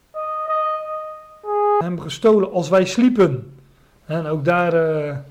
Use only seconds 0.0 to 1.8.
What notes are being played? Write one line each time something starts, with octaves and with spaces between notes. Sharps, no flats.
D#5
D#5
G#4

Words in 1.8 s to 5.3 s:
hem gestolen als wij sliepen. En ook daar